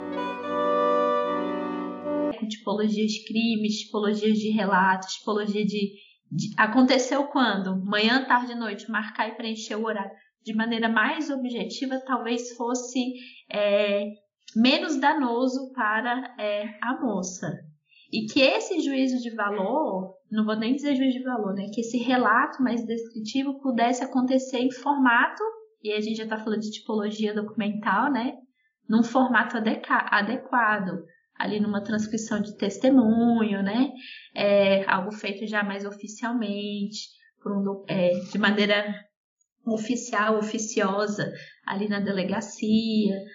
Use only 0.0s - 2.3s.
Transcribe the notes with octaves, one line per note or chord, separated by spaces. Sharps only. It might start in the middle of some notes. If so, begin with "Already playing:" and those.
Already playing: G2 F#3 B3 D4
C#5
G4 B4
G2 F#3 B3 D4 B4 D5
G2 F#3 B3 D4
G2 F#3 B3 D4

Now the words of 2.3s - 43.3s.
com tipologias de crimes, tipologias de relatos, tipologia de, de, aconteceu quando, manhã, tarde, noite, marcar e preencher o horário, de maneira mais objetiva, talvez fosse é, menos danoso para é, a moça. E que esse juízo de valor, não vou nem dizer juízo de valor, né, que esse relato mais descritivo pudesse acontecer em formato e a gente já está falando de tipologia documental, né? Num formato adequado, ali numa transcrição de testemunho, né? É, algo feito já mais oficialmente, um, é, de maneira oficial, oficiosa, ali na delegacia,